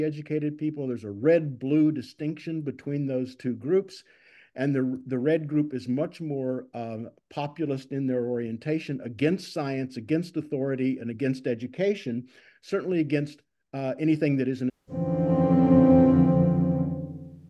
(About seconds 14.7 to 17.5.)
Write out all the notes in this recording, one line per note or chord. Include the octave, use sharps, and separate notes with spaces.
F2 D3 E3 F3 C4 C#4